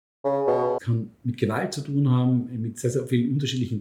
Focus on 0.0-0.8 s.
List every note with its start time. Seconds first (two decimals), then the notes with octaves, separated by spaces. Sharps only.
0.25 C#3
0.48 B2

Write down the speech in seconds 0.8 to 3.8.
kann mit Gewalt zu tun haben, mit sehr, sehr vielen unterschiedlichen